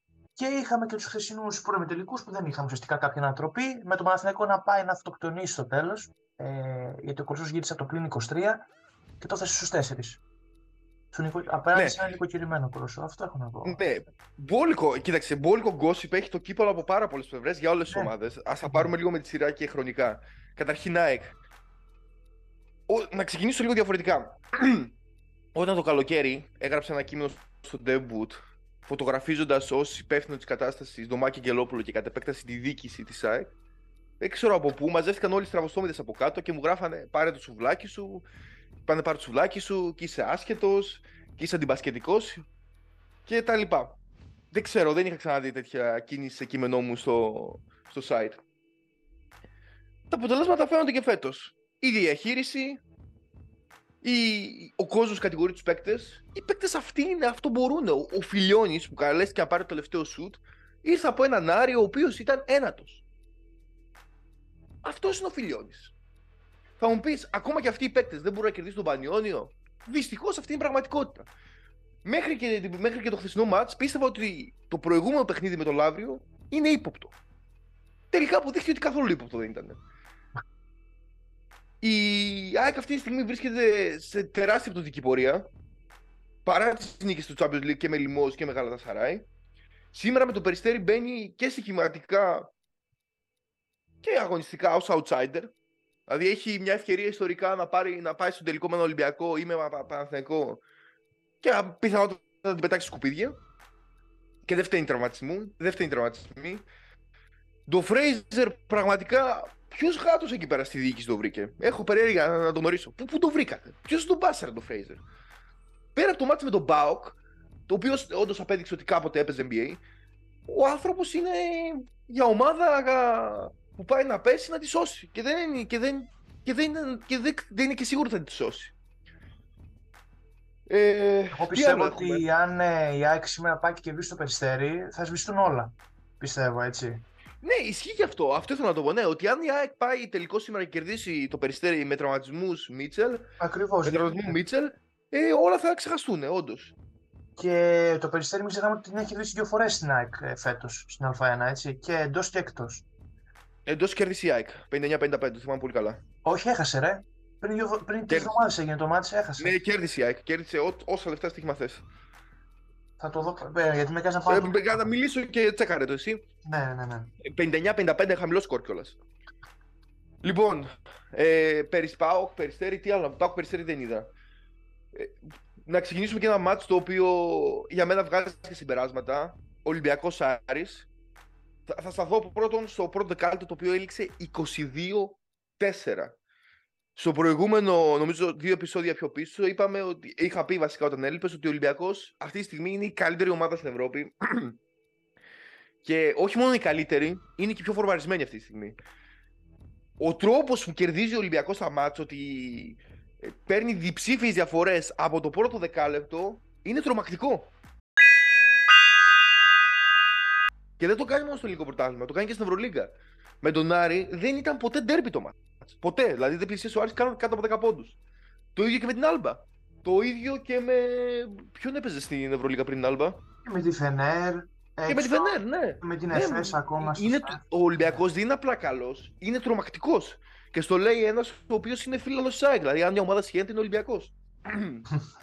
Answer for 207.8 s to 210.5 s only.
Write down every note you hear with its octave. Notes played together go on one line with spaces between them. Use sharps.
G#6 B6 D#7
D#6 F#6 G6 B6 F7